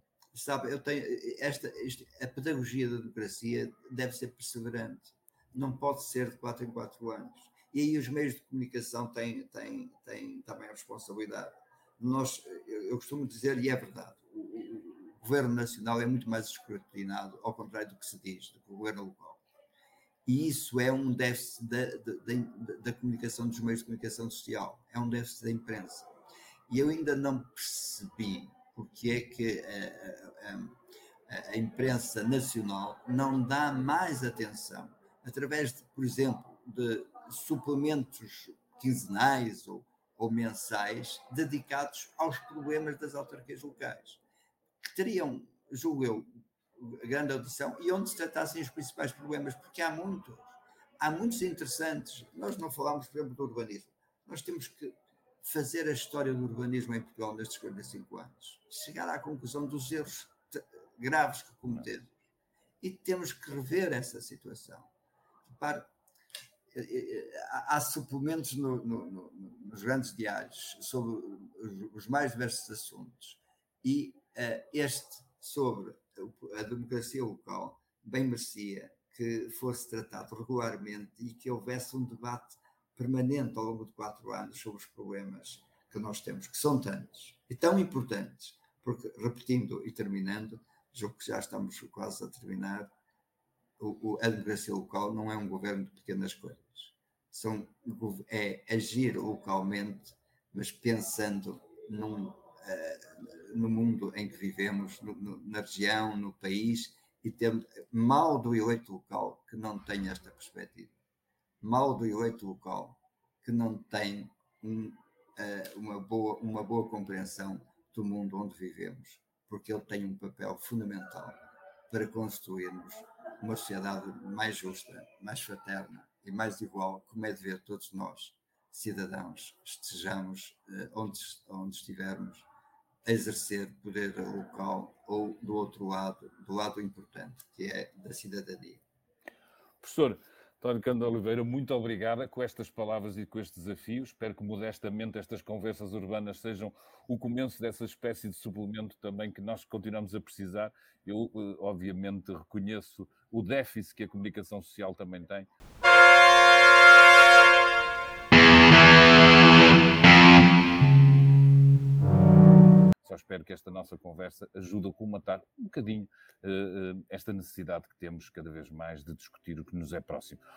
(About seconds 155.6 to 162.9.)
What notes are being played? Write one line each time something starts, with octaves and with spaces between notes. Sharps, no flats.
F4 A#4 C5 C#5 F5
E2
E2 E3
F2
C#3
G2 D3 D#3 F#3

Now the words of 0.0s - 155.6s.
sabe eu tenho esta, esta, a pedagogia da democracia deve ser perseverante. Não pode ser de quatro em quatro anos. E aí os meios de comunicação têm, têm, têm também a responsabilidade. Nós eu costumo dizer e é verdade governo nacional é muito mais escrutinado, ao contrário do que se diz, do que o governo local. E isso é um déficit da, da, da, comunicação dos meios de comunicação social, é um déficit da imprensa. E eu ainda não percebi porque é que a, a, a imprensa nacional não dá mais atenção, através, de, por exemplo, de suplementos quinzenais ou, ou mensais dedicados aos problemas das autarquias locais teriam, julgo eu, grande audição e onde se tratassem os principais problemas, porque há muitos, há muitos interessantes. Nós não falamos, por exemplo, do urbanismo. Nós temos que fazer a história do urbanismo em Portugal nestes 45 anos, chegar à conclusão dos erros graves que cometemos. E temos que rever essa situação. Repare, eh, eh, há suplementos no, no, no, nos grandes diários sobre os mais diversos assuntos e este sobre a democracia local bem merecia que fosse tratado regularmente e que houvesse um debate permanente ao longo de quatro anos sobre os problemas que nós temos, que são tantos e tão importantes, porque, repetindo e terminando, julgo que já estamos quase a terminar, o, o, a democracia local não é um governo de pequenas coisas. São, é agir localmente, mas pensando num eh, no mundo em que vivemos, no, no, na região, no país, e temos mal do eleito local que não tem esta perspectiva, mal do eleito local que não tem um, uh, uma, boa, uma boa compreensão do mundo onde vivemos, porque ele tem um papel fundamental para construirmos uma sociedade mais justa, mais fraterna e mais igual, como é de ver todos nós, cidadãos, estejamos eh, onde, onde estivermos, exercer poder local ou do outro lado, do lado importante, que é da cidadania. Professor, António Cândido Oliveira, muito obrigada com estas palavras e com este desafio. Espero que modestamente estas conversas urbanas sejam o começo dessa espécie de suplemento também que nós continuamos a precisar. Eu, eh, obviamente, reconheço o déficit que a comunicação social também tem.